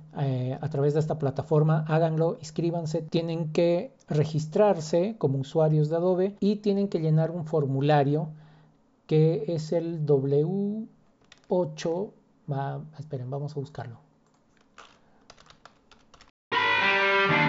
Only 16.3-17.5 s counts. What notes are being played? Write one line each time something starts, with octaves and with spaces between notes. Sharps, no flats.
A#4 B5
G3
D#2 D4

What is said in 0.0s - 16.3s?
eh, a través de esta plataforma, háganlo, inscríbanse. Tienen que registrarse como usuarios de Adobe y tienen que llenar un formulario que es el W8. Va, esperen, vamos a buscarlo.